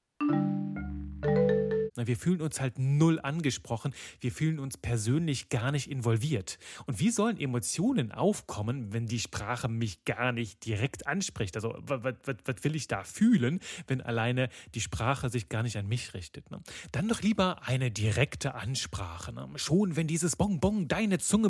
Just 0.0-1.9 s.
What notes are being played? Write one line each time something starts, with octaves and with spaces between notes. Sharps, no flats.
D4
D3 G3 E4
D2
D3 G3 A4
B4
A4
A4